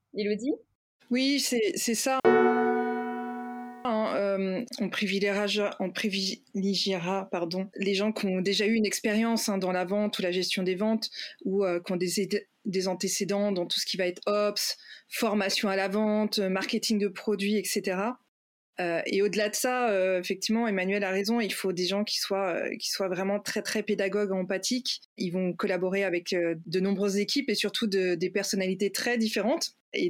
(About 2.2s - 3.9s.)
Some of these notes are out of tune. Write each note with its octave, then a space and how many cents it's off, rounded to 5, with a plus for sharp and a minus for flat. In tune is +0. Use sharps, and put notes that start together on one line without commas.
B3 -25 F#4 +0 A4 +0